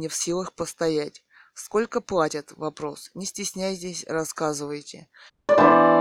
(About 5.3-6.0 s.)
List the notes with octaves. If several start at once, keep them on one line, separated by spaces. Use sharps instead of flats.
D5
E3 B3 D4 C5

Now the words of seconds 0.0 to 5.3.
не в силах постоять. Сколько платят? Вопрос. Не стесняйтесь, рассказывайте.